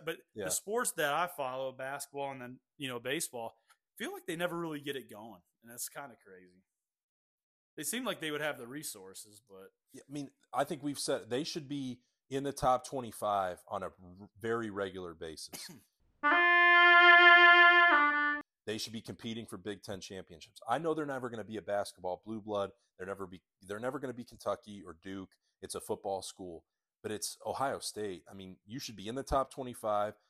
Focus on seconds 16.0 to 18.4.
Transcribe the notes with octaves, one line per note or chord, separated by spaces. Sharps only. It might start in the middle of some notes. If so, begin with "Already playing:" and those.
D4
F4
D4
D4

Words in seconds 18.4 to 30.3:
they should be competing for Big Ten championships. I know they're never going to be a basketball blue blood. They're never be. They're never going to be Kentucky or Duke. It's a football school, but it's Ohio State. I mean, you should be in the top 25.